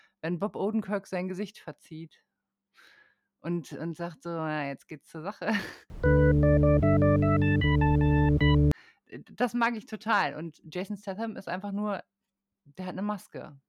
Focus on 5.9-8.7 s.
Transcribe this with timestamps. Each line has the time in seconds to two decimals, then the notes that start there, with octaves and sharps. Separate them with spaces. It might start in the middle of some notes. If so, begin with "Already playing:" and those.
6.04 D2 D3 B4
6.43 D5
6.63 D5
6.82 G2 D3 E5
7.02 D5
7.22 E5
7.42 A5
7.61 D2 D3 B5
7.81 A5
8.01 A5
8.41 D2 D3 B5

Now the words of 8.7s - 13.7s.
Das mag ich total. Und Jason Statham ist einfach nur, der hat eine Maske.